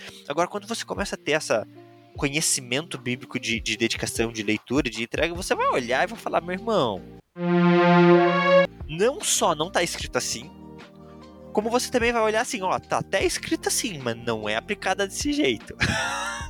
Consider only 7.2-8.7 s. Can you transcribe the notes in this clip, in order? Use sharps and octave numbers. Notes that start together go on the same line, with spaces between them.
F3
C#5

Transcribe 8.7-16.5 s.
não só não tá escrito assim, como você também vai olhar assim, ó, tá até escrito assim, mas não é aplicada desse jeito.